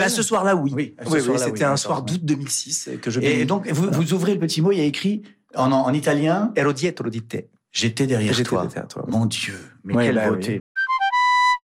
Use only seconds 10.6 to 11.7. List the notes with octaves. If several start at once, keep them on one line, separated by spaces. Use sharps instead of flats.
G6
C6
G5
B5